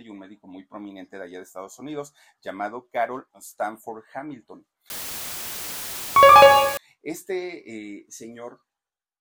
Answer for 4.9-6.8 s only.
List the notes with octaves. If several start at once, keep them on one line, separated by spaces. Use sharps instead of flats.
C#6
C#5
D6
G#5
C#5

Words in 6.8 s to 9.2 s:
Este eh, señor,